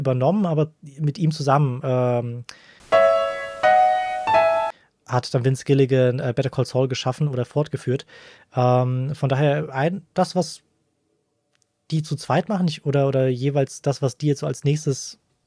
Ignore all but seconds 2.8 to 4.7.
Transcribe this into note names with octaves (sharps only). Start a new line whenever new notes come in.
C#5 E5
D#5 F#5
A5
E5 G#5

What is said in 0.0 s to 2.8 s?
übernommen, aber mit ihm zusammen ähm,